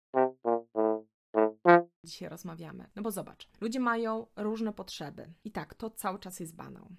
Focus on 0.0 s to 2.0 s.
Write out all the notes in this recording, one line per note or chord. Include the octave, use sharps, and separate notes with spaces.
C3
A#2
A2
A2
F3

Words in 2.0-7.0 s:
dzisiaj rozmawiamy. No bo zobacz, ludzie mają różne potrzeby. I tak, to cały czas jest banał.